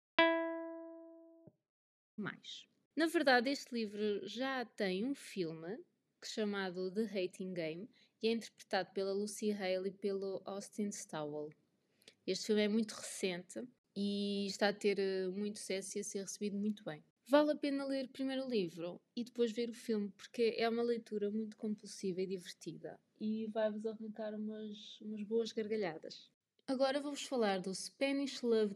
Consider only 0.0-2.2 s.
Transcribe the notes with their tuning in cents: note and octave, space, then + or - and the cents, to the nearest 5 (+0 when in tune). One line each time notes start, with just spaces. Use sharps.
E4 +0